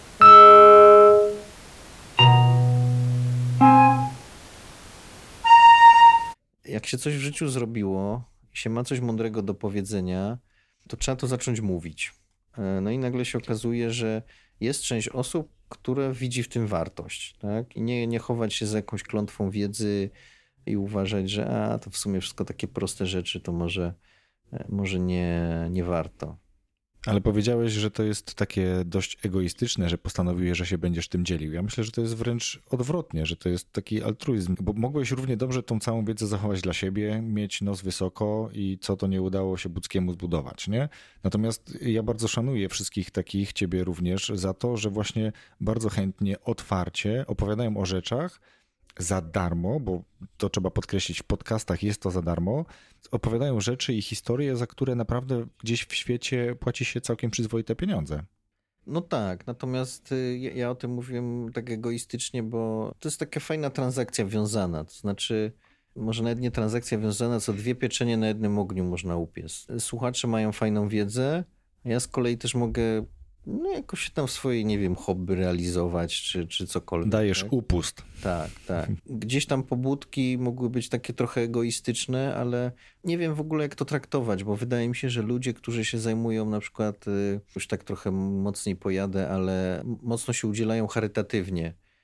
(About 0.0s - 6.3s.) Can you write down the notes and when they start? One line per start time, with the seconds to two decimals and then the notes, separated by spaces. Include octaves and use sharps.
0.22 G#3 E6
2.19 B2 A#5
3.61 C4 G#5
5.45 A#5